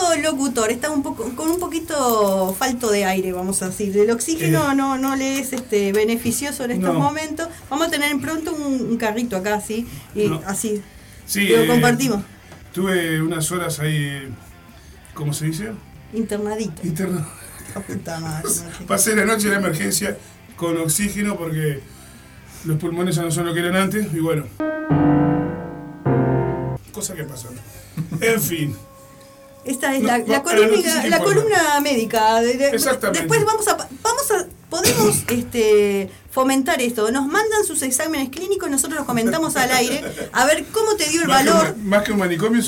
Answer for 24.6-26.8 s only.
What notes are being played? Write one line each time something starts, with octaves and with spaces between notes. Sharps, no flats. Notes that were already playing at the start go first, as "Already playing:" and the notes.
Already playing: D#4
G1 F2 D3
C2 C3 F3 A#3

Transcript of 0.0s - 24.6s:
locutor está un poco con un poquito falto de aire, vamos a decir. El oxígeno Eh. no, no le es este beneficioso en estos No. momentos. Vamos a tener pronto un, un carrito acá, así, y No. así. Sí, Lo eh, compartimos. Tuve unas horas ahí. ¿Cómo se dice? Internadito. Martín. Pasé la noche en la emergencia con oxígeno porque los pulmones ya no son lo que eran antes y bueno,